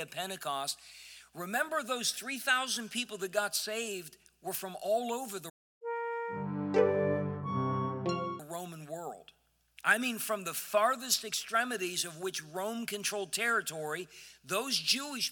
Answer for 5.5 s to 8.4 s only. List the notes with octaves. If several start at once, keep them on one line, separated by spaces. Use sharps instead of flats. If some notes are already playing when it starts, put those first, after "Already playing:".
A#4
G2 D3
G4 A4 B4 D5
G2 C3 C#6
F3 C#6 F6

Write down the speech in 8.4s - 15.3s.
Roman world. I mean, from the farthest extremities of which Rome controlled territory, those Jewish